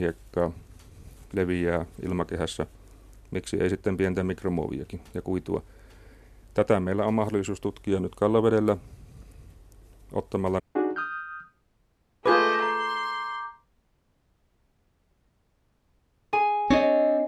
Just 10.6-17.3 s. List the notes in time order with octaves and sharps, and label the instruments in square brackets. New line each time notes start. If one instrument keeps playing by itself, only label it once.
[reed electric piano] D4 D#4 F#4 G#4
D#6 F6 G6
[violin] A3 D#5 [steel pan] F4 G#4 B4 [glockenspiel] D6 G6
[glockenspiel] A#5 [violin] C6
[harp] G#4 G#5
[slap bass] C4 D4 [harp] C#5 D#5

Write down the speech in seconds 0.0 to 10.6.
hiekkaa leviää ilmakehässä. Miksi ei sitten pientä mikromuoviakin ja kuitua. Tätä meillä on mahdollisuus tutkia nyt Kallavedellä ottamalla